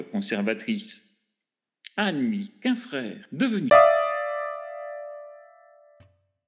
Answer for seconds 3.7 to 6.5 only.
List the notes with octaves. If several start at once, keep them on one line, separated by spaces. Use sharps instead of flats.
D5 E5 F5 D#6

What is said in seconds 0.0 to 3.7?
conservatrice, a admis qu'un frère devenu